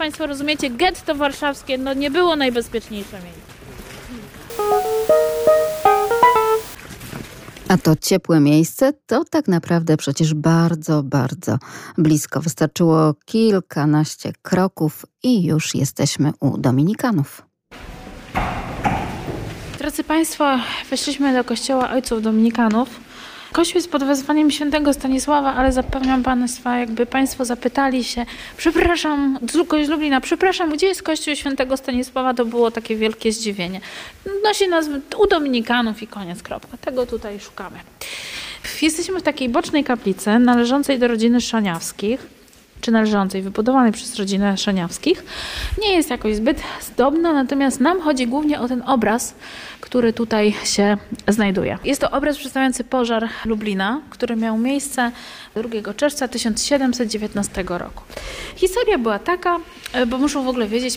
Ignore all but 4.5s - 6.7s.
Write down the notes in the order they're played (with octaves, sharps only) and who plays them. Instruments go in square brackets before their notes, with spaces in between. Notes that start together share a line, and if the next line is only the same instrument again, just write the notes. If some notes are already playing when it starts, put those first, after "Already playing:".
Already playing: [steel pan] A#4
[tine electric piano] G#4
[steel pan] F#5
[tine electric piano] A4
[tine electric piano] A#4 [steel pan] D#5
[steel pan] D#5
[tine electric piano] G#4 [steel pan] G5
[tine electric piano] A#4
[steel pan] B5
[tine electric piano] A4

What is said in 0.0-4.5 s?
Państwo rozumiecie, getto warszawskie no nie było najbezpieczniejsze miejsce.